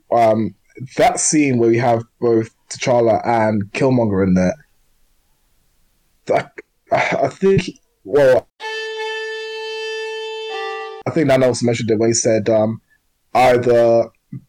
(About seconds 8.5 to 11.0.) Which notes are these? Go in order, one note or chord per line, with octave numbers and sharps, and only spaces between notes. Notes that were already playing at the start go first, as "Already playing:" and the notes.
A4
A4
G4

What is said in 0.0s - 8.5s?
Um, that scene where we have both T'Challa and Killmonger in there. That, I think. Well,